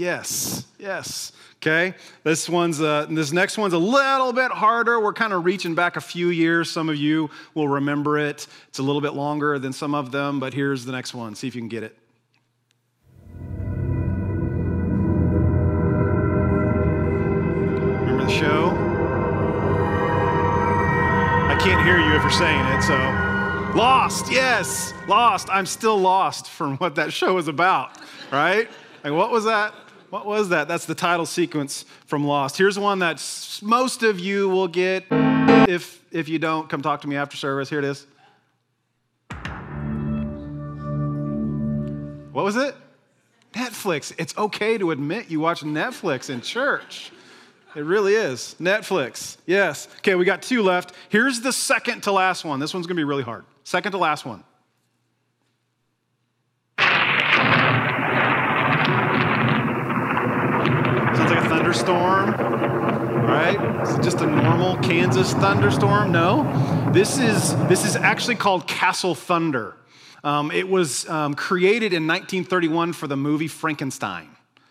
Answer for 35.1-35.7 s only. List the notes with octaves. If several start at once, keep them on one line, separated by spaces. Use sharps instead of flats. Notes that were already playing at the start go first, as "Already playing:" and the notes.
Already playing: D#3 A3 C4
D#3 A3 C4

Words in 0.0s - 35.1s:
Yes, yes. Okay. This one's uh, this next one's a little bit harder. We're kind of reaching back a few years. Some of you will remember it. It's a little bit longer than some of them, but here's the next one. See if you can get it. You're saying it, so. Lost, yes, lost. I'm still lost from what that show was about, right? Like, what was that? What was that? That's the title sequence from Lost. Here's one that most of you will get.